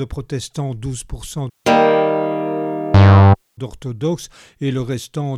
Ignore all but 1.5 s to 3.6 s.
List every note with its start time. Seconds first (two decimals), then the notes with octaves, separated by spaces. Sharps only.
1.66 D#3 G3 A#3
2.94 G2